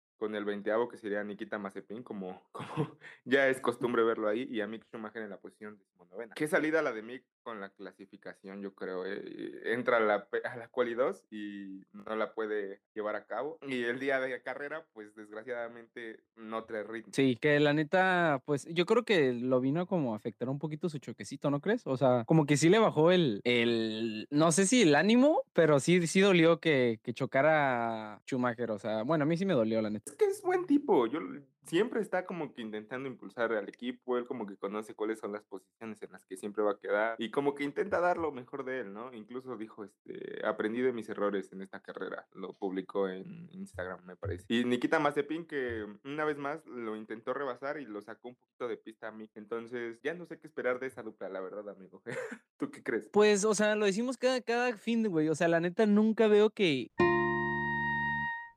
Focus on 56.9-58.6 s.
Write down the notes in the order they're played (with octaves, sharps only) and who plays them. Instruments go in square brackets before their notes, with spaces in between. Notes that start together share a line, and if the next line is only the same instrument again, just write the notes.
[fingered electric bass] D2 [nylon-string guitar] F4 [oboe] A#5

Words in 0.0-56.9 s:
con el veinteavo que sería Nikita Mazepin, como, como ya es costumbre verlo ahí, y a Mick Schumacher en la posición decimonovena. Qué salida la de Mick con la clasificación, yo creo. eh, Entra a la, a la quali 2 y no la puede llevar a cabo. Y el día de carrera, pues desgraciadamente no trae ritmo. Sí, que la neta, pues yo creo que lo vino como a afectar un poquito su choquecito, ¿no crees? O sea, como que sí le bajó el, el no sé si el ánimo, pero sí, sí dolió que, que chocara Schumacher, o sea, bueno, a mí sí me dolió, la neta. Es que es buen tipo. Yo siempre está como que intentando impulsar al equipo. Él como que conoce cuáles son las posiciones en las que siempre va a quedar. Y como que intenta dar lo mejor de él, ¿no? Incluso dijo, este, aprendí de mis errores en esta carrera. Lo publicó en Instagram, me parece. Y Nikita Mazepin que una vez más lo intentó rebasar y lo sacó un poquito de pista a mí. Entonces ya no sé qué esperar de esa dupla, la verdad, amigo. ¿Tú qué crees? Pues, o sea, lo decimos cada, cada fin, güey. O sea, la neta nunca veo que.